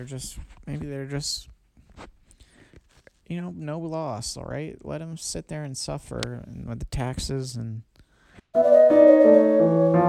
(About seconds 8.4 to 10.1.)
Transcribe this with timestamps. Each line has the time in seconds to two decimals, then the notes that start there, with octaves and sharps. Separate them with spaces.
8.55 B3 E5
8.64 D5
8.72 D#5
8.89 D#4 D5
9.07 C#5
9.20 A3 D5
9.33 C#5
9.59 E3
9.94 F3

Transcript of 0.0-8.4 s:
just maybe they're just you know, no loss, all right? Let them sit there and suffer and with the taxes and